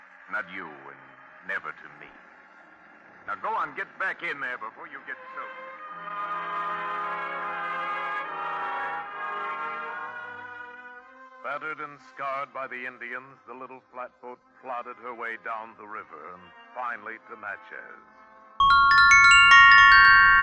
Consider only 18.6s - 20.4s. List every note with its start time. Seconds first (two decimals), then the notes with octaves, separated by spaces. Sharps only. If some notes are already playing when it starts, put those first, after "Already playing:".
Already playing: C#6
18.70 F6
18.91 A6
18.98 F6
19.11 C#7
19.24 F6
19.31 F7
19.51 C#6 A#6
19.72 A6
19.78 C#6
19.92 G6
20.05 G6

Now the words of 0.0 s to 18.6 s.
Not you and never to me. Now go on, get back in there before you get soaked. Battered and scarred by the Indians, the little flatboat plodded her way down the river and finally to Natchez.